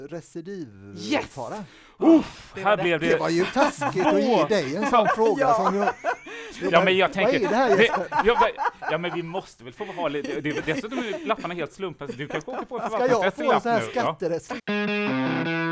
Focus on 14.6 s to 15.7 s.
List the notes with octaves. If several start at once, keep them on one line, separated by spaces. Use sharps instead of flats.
G#3
G#3
C3
E3
E3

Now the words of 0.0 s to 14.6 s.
Recidivfara. Uff, det här var blev Det det... var ju taskigt att ge dig en sån fråga Ja. som jag... Ja, men jag tänker... Vad är det här Jesper? ja, men, ja, men vi måste väl få ha lite... Det, dessutom är lapparna helt slumpmässiga. Du kanske åker på en Ska jag få förvaltningsrättslig en lapp sån här nu? Ja. skatterättslig?